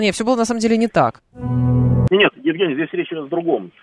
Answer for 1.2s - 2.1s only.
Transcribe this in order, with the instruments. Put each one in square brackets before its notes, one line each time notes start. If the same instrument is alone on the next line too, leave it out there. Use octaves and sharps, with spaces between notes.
[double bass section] F#1 E2 B2 B3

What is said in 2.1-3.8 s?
Нет, Евгений, здесь речь идет о другом.